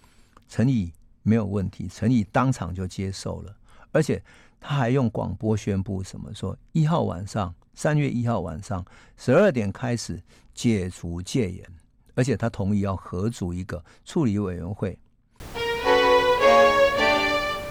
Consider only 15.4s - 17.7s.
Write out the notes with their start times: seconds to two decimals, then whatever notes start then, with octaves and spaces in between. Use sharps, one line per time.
15.56 A#4
15.84 C#4 F#4 A4 B4
16.40 A#3 D#4 G#4 C#5
16.98 A3 D4 G4 D5